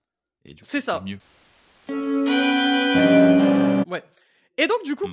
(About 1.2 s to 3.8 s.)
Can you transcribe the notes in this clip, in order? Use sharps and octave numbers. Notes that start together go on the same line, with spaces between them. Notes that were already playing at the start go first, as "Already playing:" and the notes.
C#4 A4
B3 B4 G5
F3 G3 C#4 D4 D#5
B2 G3 G4 C5 D5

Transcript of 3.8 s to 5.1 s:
ouais. Et donc, du coup, Mm.